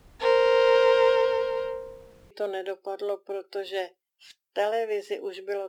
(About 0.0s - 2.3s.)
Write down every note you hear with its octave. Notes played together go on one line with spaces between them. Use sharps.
A#4 C5